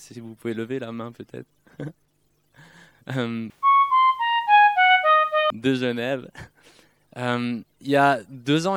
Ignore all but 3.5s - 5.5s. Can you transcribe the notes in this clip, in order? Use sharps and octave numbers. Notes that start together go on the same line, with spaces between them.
C#6
C6
A#5
G#5
F#5
D#5
D#5